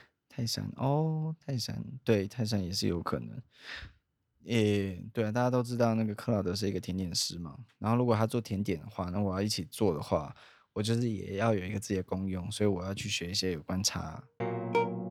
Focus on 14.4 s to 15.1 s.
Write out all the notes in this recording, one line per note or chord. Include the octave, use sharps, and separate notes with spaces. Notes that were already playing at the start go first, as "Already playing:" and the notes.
Already playing: B1 A#2 F#3 A#3
A#4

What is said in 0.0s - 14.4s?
泰山哦，泰山对，泰山也是有可能。诶，对啊，大家都知道那个克劳德是一个甜点师嘛。然后如果他做甜点的话，那我要一起做的话，我就是也要有一个自己的功用，所以我要去学一些有关茶